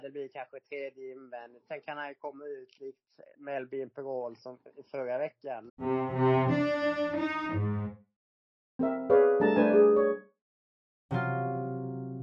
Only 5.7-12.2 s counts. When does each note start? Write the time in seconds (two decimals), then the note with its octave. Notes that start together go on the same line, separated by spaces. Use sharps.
5.81 C3
6.14 C3
6.51 D4
7.18 D#4
7.54 G#2
8.79 C4 A#4 E5
9.10 G#4 B4 C#5 D5 F5
9.40 G3 A3 D4 A4 A5 A#5
9.56 A3 D4 B4 C5 G#5
9.70 G#4 D5
9.97 C#5
11.11 C3 F#3 F4